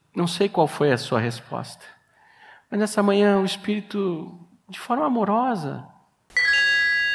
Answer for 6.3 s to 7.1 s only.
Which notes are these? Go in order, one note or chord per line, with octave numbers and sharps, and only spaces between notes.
B6
G#6
F7